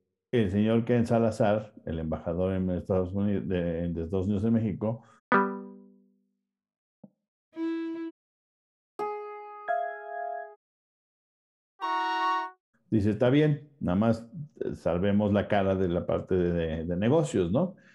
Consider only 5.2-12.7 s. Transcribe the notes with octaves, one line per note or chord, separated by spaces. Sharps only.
G3 B3
E4
G#4
E5 F5 G#6
E4 F#4 A#5 C#6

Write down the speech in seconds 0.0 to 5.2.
el señor Ken Salazar, el embajador en Estados Unidos, de, Estados Unidos de México,